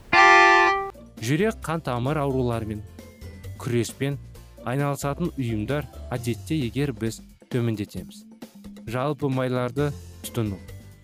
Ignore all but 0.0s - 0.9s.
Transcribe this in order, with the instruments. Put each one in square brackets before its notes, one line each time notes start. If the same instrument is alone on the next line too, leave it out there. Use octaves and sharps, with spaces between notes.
[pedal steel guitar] F4 [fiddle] G4 [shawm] A5